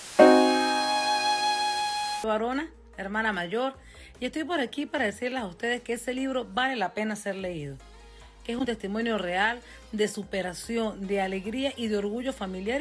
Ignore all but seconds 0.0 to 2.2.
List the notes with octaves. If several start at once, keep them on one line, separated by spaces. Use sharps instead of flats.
C4 D#4 F#4 G#5